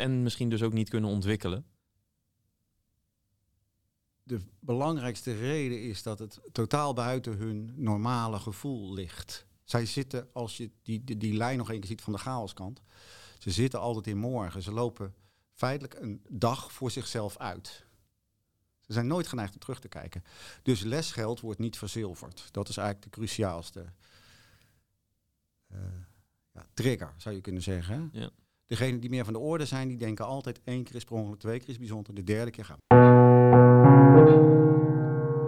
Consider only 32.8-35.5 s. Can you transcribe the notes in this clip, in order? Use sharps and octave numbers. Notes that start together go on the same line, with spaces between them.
B2
B2
C#3
D#3